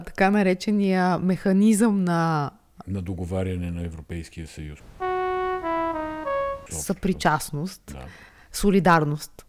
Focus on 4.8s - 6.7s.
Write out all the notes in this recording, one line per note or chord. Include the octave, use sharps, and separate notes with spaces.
F#4
E4
D#4
C#5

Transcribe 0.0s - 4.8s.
така наречения механизъм на... На договаряне на Европейския съюз.